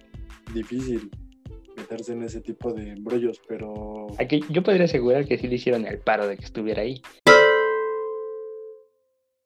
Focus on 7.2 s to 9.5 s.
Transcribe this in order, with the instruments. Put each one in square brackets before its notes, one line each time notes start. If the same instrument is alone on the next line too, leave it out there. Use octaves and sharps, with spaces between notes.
[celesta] A4 [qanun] C5 B5 [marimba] D5 E6 F6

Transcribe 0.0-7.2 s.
difícil meterse en ese tipo de embrollos, pero Aquí yo podría asegurar que sí le hicieron el paro de que estuviera ahí.